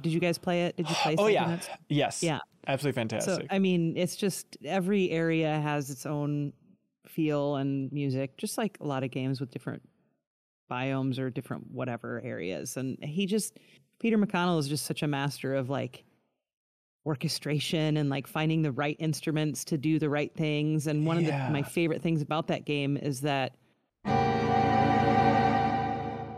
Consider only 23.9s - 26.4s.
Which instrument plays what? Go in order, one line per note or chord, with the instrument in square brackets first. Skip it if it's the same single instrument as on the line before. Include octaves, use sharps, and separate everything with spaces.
[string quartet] E2 A2 C#3 A#3 G4 F#5